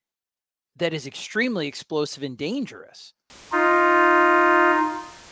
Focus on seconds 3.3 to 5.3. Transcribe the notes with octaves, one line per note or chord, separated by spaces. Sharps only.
D#4 F4